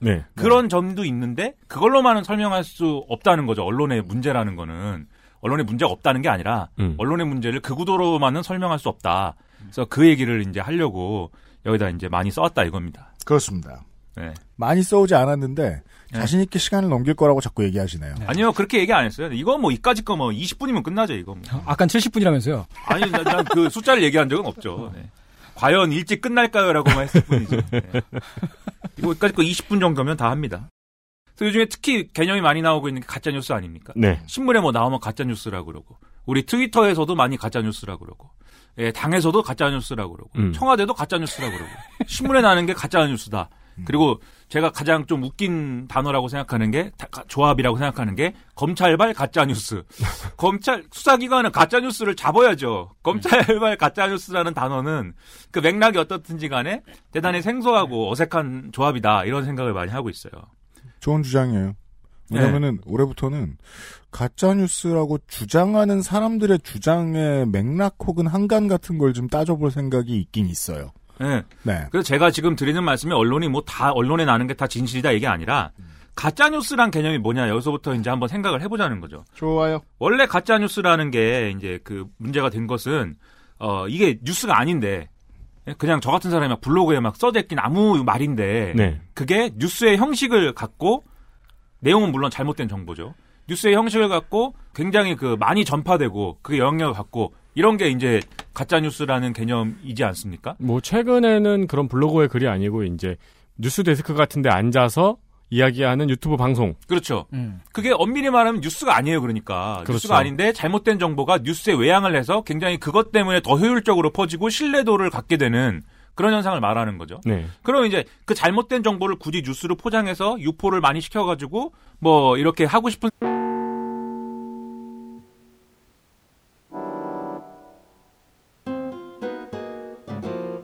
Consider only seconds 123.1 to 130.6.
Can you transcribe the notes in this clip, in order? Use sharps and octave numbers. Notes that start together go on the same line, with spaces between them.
A#3 F#4 A5
D#3 F#3 G3 B3 D4 E4
D#2 C4
F4
A#3 B3 D#4 F#4 B4
A#3 F#4 G#4 D#5
G#2 C#3 A3 F#4 D5
F3 A#3 E4 F#4